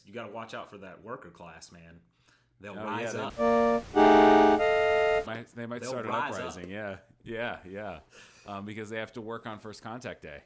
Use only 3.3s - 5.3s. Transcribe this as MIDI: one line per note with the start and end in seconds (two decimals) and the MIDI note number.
3.39 3.76 58
3.39 3.76 74
3.96 4.55 57
3.96 4.55 63
3.96 4.55 67
3.96 4.55 68
3.96 4.55 78
4.59 5.18 69
4.59 5.18 75
4.59 5.18 77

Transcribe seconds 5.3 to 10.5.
might they might They'll start an uprising. Yeah, yeah, yeah, um, because they have to work on first contact day.